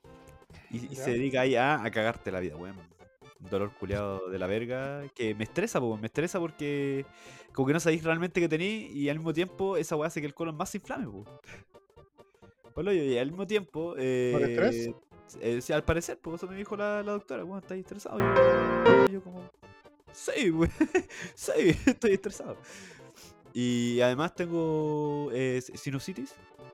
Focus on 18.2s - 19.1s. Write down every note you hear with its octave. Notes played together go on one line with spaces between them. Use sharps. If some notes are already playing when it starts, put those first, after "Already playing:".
Already playing: A#1 A#2 G3
C5
C3 G3 A#4